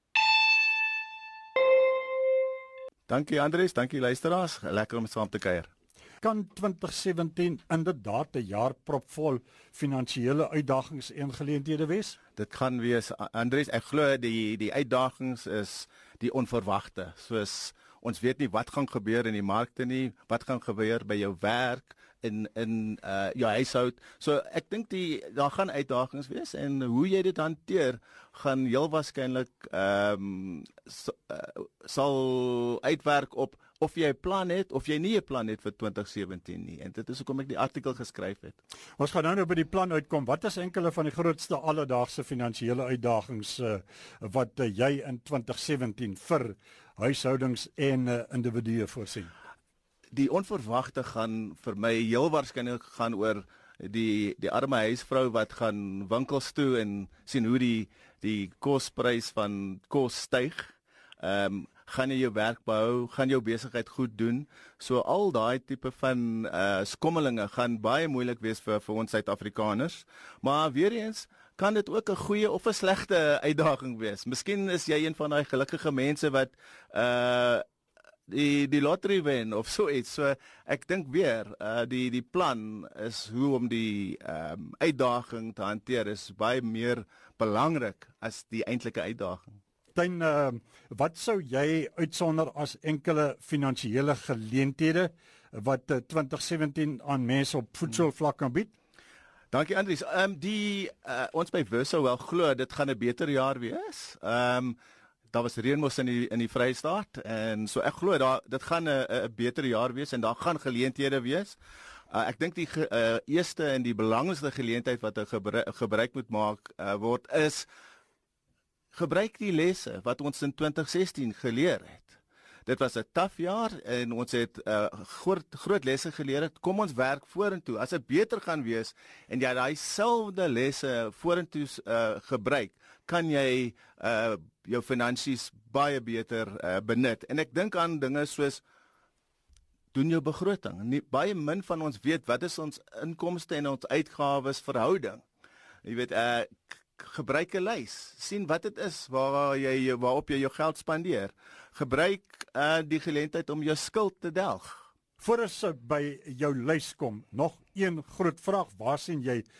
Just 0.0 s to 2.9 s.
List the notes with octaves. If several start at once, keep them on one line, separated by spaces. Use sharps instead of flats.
A5
C5